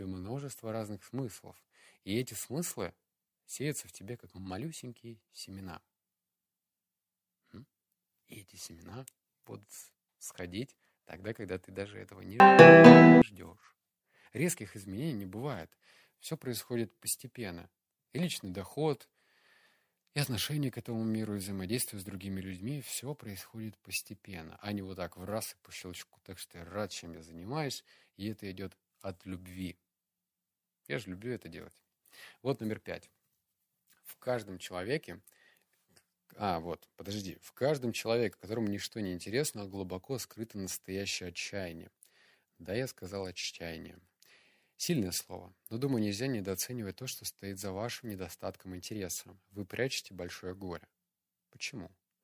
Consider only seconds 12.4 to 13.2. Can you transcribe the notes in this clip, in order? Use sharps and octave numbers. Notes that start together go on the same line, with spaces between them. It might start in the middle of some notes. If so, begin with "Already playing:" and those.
Already playing: G3 C4
E3
B3 E4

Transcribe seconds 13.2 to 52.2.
ждешь. Резких изменений не бывает. Все происходит постепенно. И личный доход, И отношение к этому миру, и взаимодействие с другими людьми, все происходит постепенно, а не вот так в раз и по щелчку. Так что я рад, чем я занимаюсь, и это идет от любви. Я же люблю это делать. Вот номер пять. В каждом человеке а, вот, подожди. В каждом человеке, которому ничто не интересно, глубоко скрыто настоящее отчаяние. Да, я сказал отчаяние. Сильное слово, но, думаю, нельзя недооценивать то, что стоит за вашим недостатком интереса. Вы прячете большое горе. Почему?